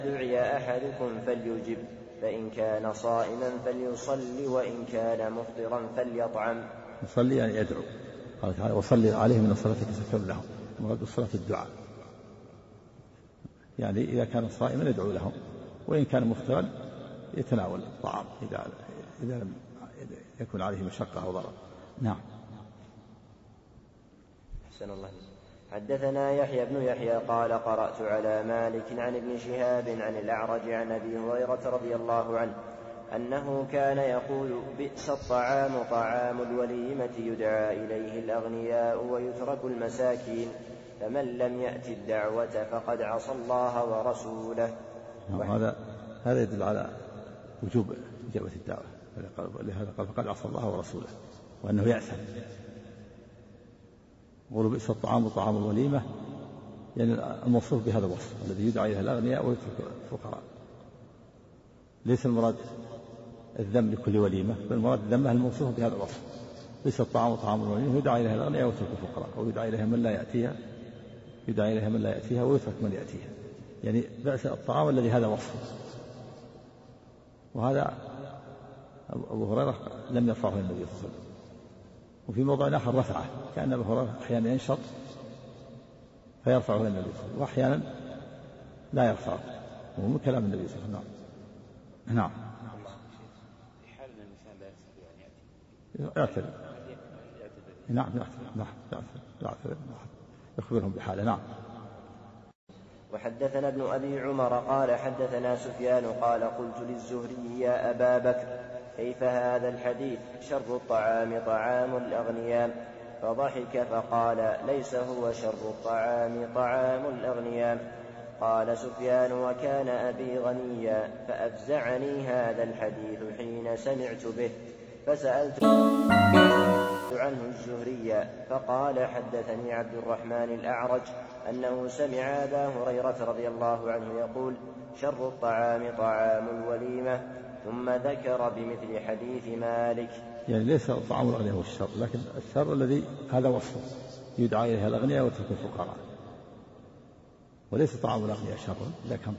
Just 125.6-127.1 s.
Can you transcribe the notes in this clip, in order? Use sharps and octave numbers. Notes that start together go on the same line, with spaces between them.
A3 C#4 D4 C#5 E5
G2 F5 A#5 F6 B6
F#3 D4 C#5 D#5 A#5 F#6
B4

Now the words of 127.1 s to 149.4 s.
عنه الزهري فقال حدثني عبد الرحمن الأعرج أنه سمع أبا هريرة رضي الله عنه يقول شر الطعام طعام الوليمة ثم ذكر بمثل حديث مالك. يعني ليس طعام الأغنياء هو الشر لكن الشر الذي هذا وصفه يدعى إليه الأغنياء وترك الفقراء. وليس طعام الأغنياء شرا إذا كان